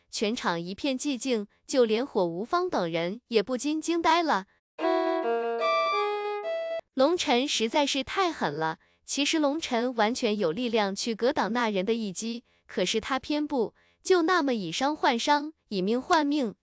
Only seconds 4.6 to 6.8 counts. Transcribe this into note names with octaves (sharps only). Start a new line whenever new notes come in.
E4 F#4
A#3
E5 D6
G#4
E5